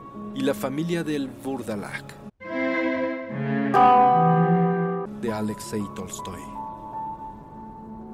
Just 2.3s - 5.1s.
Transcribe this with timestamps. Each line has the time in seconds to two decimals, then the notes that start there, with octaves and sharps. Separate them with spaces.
2.44 C4 E4 C5
3.30 C#3 A3
3.74 B3 G4
4.09 E3 F3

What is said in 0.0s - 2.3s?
y La familia del Burdalak